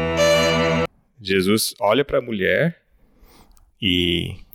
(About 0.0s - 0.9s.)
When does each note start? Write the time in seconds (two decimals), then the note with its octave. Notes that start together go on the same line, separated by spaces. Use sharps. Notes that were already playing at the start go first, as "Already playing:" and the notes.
Already playing: E2 E3
0.17 D5